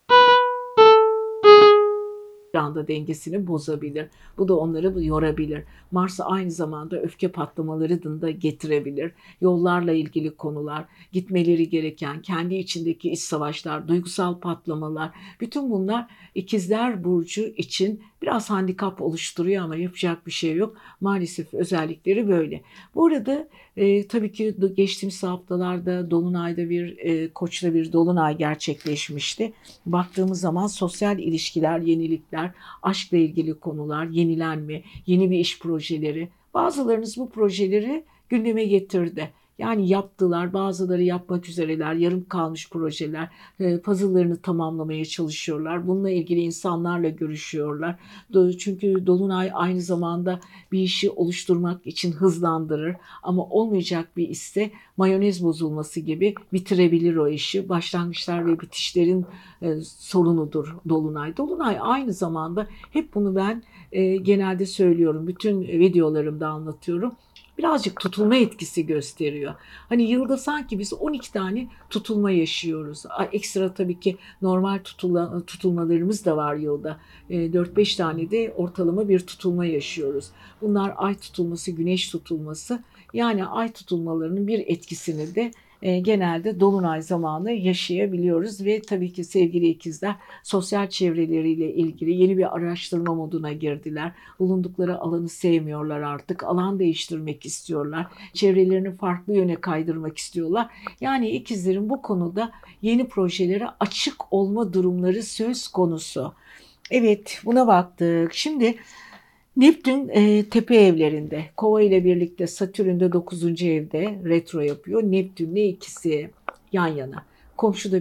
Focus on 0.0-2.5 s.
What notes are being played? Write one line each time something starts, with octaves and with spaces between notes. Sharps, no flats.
B4
A4
G#4